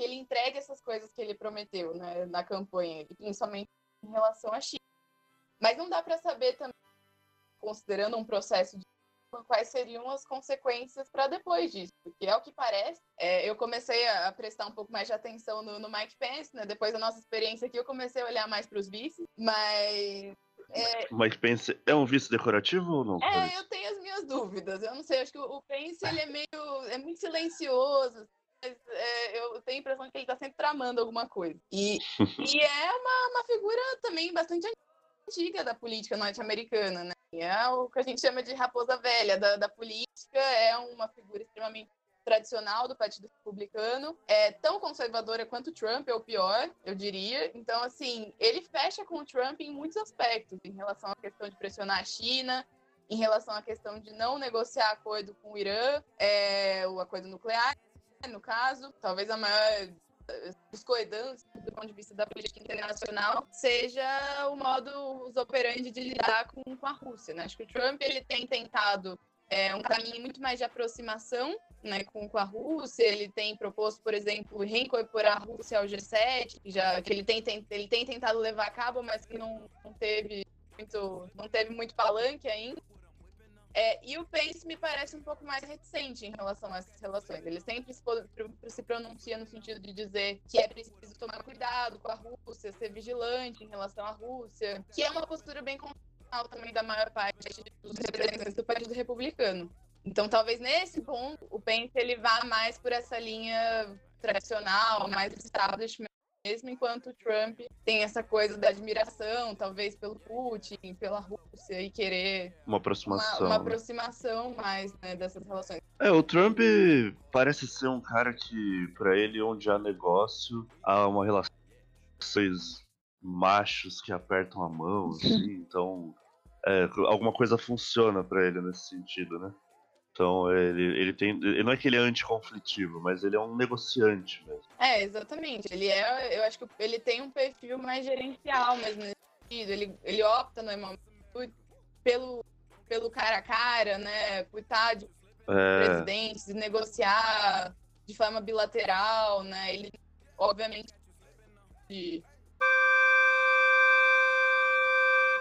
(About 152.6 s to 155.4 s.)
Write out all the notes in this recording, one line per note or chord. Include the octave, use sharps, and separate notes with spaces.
C5 D6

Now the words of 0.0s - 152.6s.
ele entregue essas coisas que ele prometeu né, na campanha, principalmente em relação à China. Mas não dá para saber também considerando um processo de quais seriam as consequências para depois disso, porque é o que parece. É, eu comecei a prestar um pouco mais de atenção no, no Mike Pence, né? Depois da nossa experiência aqui, eu comecei a olhar mais para os vices, mas é... Mike Pence é um vice decorativo ou não? É, eu tenho as minhas dúvidas. Eu não sei, acho que o Pence ele é meio é muito silencioso. Mas, é, eu tenho a impressão que ele está sempre tramando alguma coisa. E, e é uma, uma figura também bastante antiga da política norte-americana, né? É o que a gente chama de raposa velha da, da política, é uma figura extremamente tradicional do Partido Republicano, é tão conservadora quanto Trump, é o pior, eu diria. Então, assim, ele fecha com o Trump em muitos aspectos, em relação à questão de pressionar a China, em relação à questão de não negociar acordo com o Irã, é, o acordo nuclear, no caso, talvez a maior discordância do ponto de vista da política internacional seja o modo os operandi de lidar com, com a Rússia. Né? Acho que o Trump ele tem tentado é, um caminho muito mais de aproximação né, com, com a Rússia. Ele tem proposto, por exemplo, reincorporar a Rússia ao G7, que, já, que ele, tem, tem, ele tem tentado levar a cabo, mas que não, não teve muito, não teve muito palanque ainda. É, e o Pence me parece um pouco mais reticente em relação a essas relações. Ele sempre se pronuncia no sentido de dizer que é preciso tomar cuidado com a Rússia, ser vigilante em relação à Rússia, que é uma postura bem convencional também da maior parte dos representantes do Partido Republicano. Então, talvez nesse ponto, o Pence ele vá mais por essa linha tradicional, mais establishment mesmo enquanto o Trump tem essa coisa da admiração, talvez pelo Putin, pela Rússia e querer uma aproximação, uma, uma aproximação mais né, dessas relações. É, o Trump parece ser um cara que para ele onde há negócio há uma relação vocês machos que apertam a mão, assim, então é, alguma coisa funciona para ele nesse sentido, né? Então ele, ele tem. Ele não é que ele é anticonflitivo, mas ele é um negociante mesmo. É, exatamente. Ele é. Eu acho que ele tem um perfil mais gerencial, mas nesse sentido. Ele, ele opta normalmente pelo, pelo cara a cara, né? Por estar de é... presidentes, de negociar de forma bilateral, né? Ele, obviamente, de,